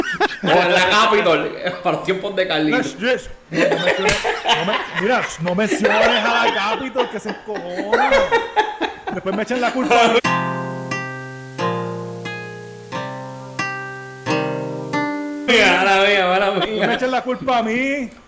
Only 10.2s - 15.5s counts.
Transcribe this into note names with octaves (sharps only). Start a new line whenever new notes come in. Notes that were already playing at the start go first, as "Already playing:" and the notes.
C3 F3 G#3 G4
G4
A#2 F3 G#3
G#4
C3 G3
G4
C3 D#3 G3
D4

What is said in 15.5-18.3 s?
mía, Después me echan la culpa a mí.